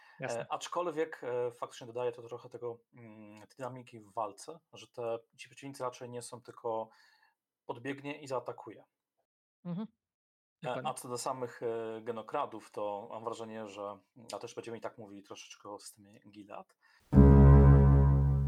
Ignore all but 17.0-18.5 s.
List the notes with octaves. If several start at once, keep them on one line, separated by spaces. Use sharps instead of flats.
C#2